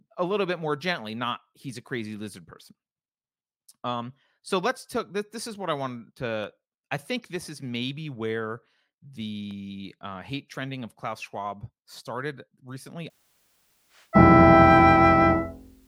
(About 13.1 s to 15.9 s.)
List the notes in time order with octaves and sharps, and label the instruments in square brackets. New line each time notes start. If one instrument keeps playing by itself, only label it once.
[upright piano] F1 B1 E2 [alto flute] E4 [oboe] E5 [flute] G5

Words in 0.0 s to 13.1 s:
a little bit more gently, not he's a crazy lizard person. Um, so let's talk. This, this is what I wanted to I think this is maybe where the uh, hate trending of Klaus Schwab started recently.